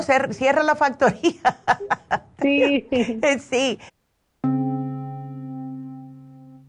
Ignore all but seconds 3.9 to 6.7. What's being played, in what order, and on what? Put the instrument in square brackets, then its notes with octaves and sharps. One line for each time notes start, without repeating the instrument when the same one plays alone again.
[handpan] C#3 [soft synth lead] C4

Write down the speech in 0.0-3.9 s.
cer- cierra la factoría. Sí. sí,